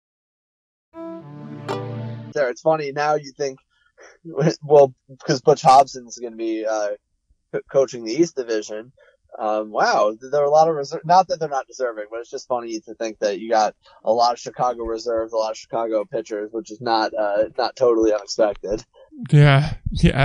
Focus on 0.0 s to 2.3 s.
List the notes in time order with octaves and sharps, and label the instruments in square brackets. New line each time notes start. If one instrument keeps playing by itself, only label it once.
[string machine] F#3 [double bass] E4
[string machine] A#2 A3 D4 [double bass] D3
[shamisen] G4 A4 B4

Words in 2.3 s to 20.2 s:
there. It's funny now you think, well, because Butch Hobson is going to be uh, coaching the East Division um, wow, there are a lot of reserve. Not that they're not deserving, but it's just funny to think that you got a lot of Chicago reserves, a lot of Chicago pitchers, which is not uh, not totally unexpected. Yeah, yeah,